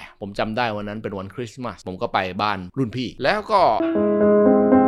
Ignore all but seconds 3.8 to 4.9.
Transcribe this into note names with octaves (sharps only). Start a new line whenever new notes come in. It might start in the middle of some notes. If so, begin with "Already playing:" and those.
Already playing: E4
G#3
G#3
C4
C4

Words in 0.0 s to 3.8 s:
ผมจำได้วันนั้นเป็นวันคริสต์มาสผมก็ไปบ้านรุ่นพี่ แล้วก็